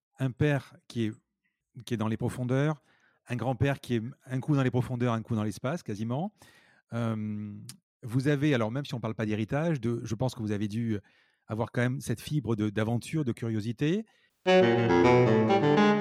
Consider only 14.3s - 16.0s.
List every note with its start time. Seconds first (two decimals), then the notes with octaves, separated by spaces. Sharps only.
14.47 F#3
14.62 A#2
14.76 A#2
14.88 F2
15.03 B2
15.26 A2
15.49 G3
15.62 D3
15.77 G#3